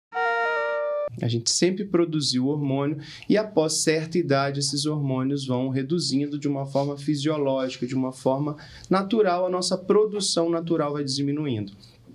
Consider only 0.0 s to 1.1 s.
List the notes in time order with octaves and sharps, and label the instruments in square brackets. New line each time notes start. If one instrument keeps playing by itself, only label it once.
[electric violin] A#4 [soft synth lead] F#5
[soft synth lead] F5
F5
D#5
D5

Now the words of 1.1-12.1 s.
A gente sempre produziu hormônio e após certa idade esses hormônios vão reduzindo de uma forma fisiológica, de uma forma natural, a nossa produção natural vai diminuindo.